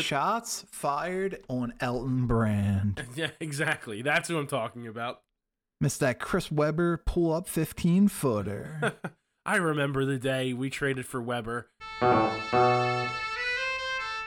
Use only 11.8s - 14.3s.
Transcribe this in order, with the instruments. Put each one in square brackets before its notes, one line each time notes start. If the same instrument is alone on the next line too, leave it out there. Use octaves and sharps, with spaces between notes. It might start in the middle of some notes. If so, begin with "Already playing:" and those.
Already playing: [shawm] A4
[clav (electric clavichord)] B2
A2
B2
[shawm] B4
C5
C5
A4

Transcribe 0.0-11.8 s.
Shots fired on Elton Brand. Yeah, exactly. That's who I'm talking about. Missed that Chris Webber pull up 15 footer. I remember the day we traded for Webber.